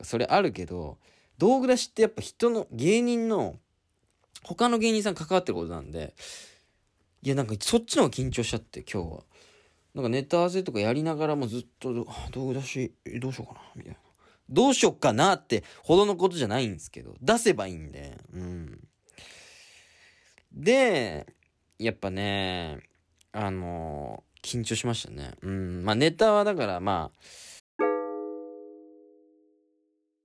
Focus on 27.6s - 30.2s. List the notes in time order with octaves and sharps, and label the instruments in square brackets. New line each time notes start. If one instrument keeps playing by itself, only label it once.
[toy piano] D#4 G#4 B4 F5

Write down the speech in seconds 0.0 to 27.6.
それあるけど、道具出しってやっぱ人の、芸人の、他の芸人さん関わってることなんで、いやなんかそっちの方が緊張しちゃって、今日は。なんかネタ合わせとかやりながらもずっと、道具出し、どうしようかな、みたいな。どうしよっかなってほどのことじゃないんですけど、出せばいいんで、うん。で、やっぱね、あの緊張しましたね。うん。まあネタはだからまあ、